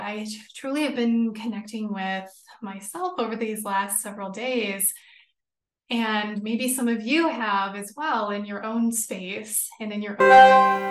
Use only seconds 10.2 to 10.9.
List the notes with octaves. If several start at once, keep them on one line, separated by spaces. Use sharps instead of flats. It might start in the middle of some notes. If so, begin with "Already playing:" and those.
Already playing: G3 C5
G5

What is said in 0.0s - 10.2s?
I truly have been connecting with myself over these last several days. And maybe some of you have as well in your own space and in your